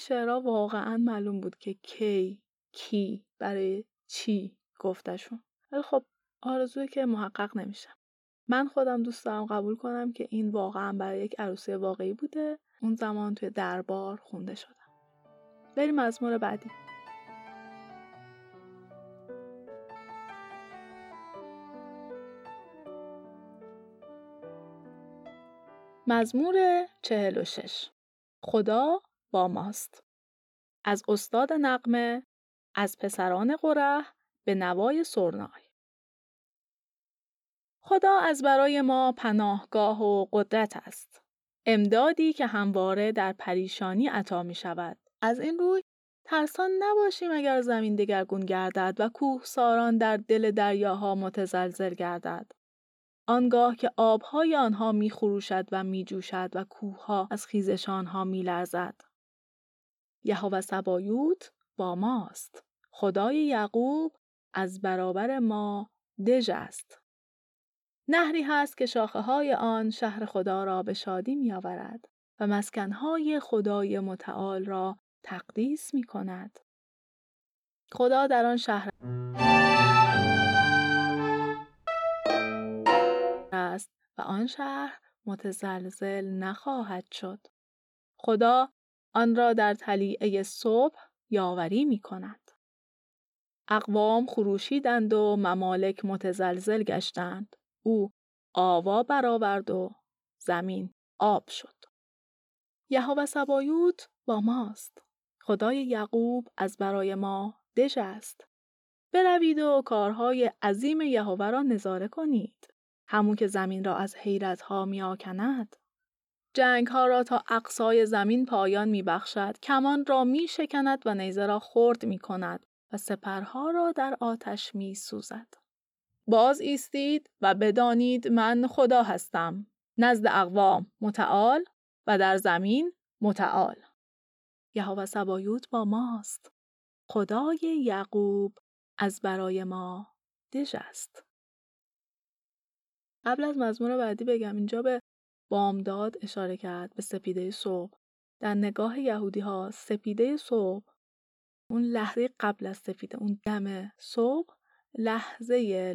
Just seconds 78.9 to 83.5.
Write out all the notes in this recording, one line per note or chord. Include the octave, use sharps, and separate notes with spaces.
B2
D#2 C3 G4 D5 A5
B2 E6
G1 A2 G5 G6
D3
A4
E5
A2 D#5 G5
F#3 C4 F4 B4 A#5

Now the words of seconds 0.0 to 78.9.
شعرها واقعا معلوم بود که کی کی برای چی گفتشون. ولی خب آرزوی که محقق نمیشه من خودم دوست دارم قبول کنم که این واقعا برای یک عروسی واقعی بوده. اون زمان توی دربار خونده شده بریم مزمور بعدی. مزمور چهل و شش. خدا با ماست. از استاد نقمه از پسران قره به نوای سرنای. خدا از برای ما پناهگاه و قدرت است. امدادی که همواره در پریشانی عطا می شود. از این روی ترسان نباشیم اگر زمین دگرگون گردد و کوه ساران در دل دریاها متزلزل گردد. آنگاه که آبهای آنها می خروشد و می جوشد و کوهها از خیزش آنها می لرزد. یهوه سبایوت با ماست. خدای یعقوب از برابر ما دژ است. نهری هست که شاخه های آن شهر خدا را به شادی می آورد و مسکنهای خدای متعال را تقدیس می کند. خدا در آن شهر